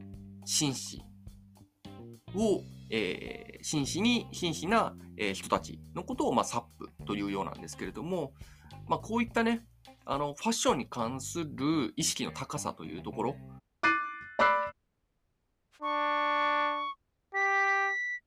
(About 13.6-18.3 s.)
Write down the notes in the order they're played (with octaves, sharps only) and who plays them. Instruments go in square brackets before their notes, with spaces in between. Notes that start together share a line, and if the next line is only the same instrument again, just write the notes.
[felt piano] D6 F#6 A6 C7 D#7
D5 B5 D6 E6 F#6 C7
[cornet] D4 [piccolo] C#6
[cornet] G4 [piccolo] B6